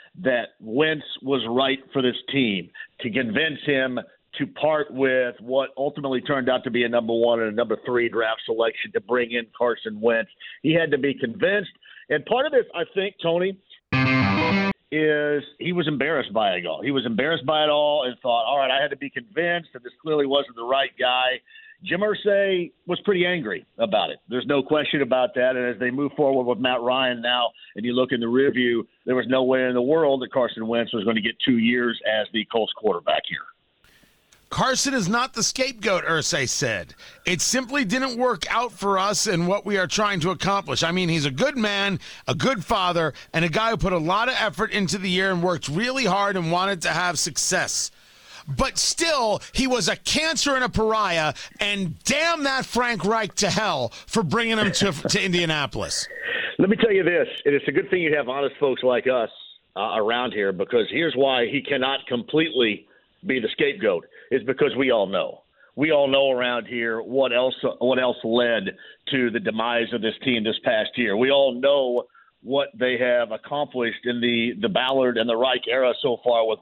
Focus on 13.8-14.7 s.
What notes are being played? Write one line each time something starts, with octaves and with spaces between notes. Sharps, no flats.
C3
C3
G2
D#4 B4
G3